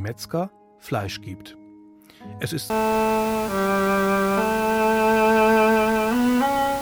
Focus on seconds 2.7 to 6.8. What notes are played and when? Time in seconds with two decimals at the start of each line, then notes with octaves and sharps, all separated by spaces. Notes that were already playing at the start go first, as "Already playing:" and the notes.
Already playing: A3
3.50 G3
4.36 A3
6.11 B3
6.40 C#4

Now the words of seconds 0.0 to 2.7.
Metzger Fleisch gibt. Es ist